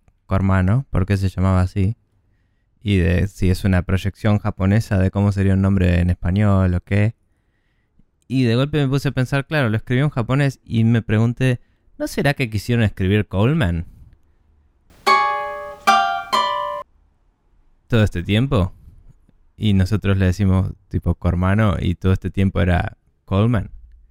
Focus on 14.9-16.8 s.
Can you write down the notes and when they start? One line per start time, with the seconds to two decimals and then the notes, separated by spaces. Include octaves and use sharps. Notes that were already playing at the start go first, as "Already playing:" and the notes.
15.07 G#4 D5 G#5 C#6
15.87 F5 G5 D6
16.33 D5 B5 C6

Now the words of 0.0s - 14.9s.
Cormano, por qué se llamaba así, y de si es una proyección japonesa de cómo sería un nombre en español o qué. Y de golpe me puse a pensar, claro, lo escribió en japonés y me pregunté, ¿no será que quisieron escribir Coleman?